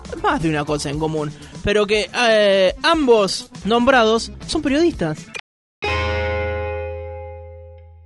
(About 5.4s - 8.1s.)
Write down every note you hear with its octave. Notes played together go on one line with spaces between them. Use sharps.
E2 G#4 C5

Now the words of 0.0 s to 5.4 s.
más de una cosa en común, pero que eh, ambos nombrados son periodistas.